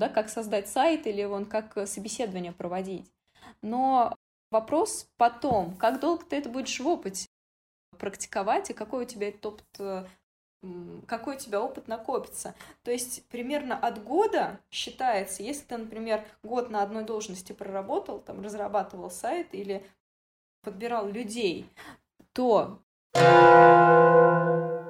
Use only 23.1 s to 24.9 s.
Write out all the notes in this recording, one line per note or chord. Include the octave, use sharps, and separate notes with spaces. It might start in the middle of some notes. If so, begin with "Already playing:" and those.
E3 F3 F4 B4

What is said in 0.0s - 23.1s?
да, как создать сайт или вон как собеседование проводить. Но вопрос потом, как долго ты это будешь в опыте практиковать и какой у тебя опыт э, какой у тебя опыт накопится. То есть примерно от года считается, если ты, например, год на одной должности проработал, там разрабатывал сайт или подбирал людей, то